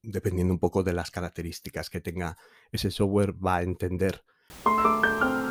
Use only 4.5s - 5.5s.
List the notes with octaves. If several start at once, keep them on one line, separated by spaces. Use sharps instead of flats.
A3 C6
E6
A3 D6
A3 G6
C4 F6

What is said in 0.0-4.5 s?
Dependiendo un poco de las características que tenga ese software, va a entender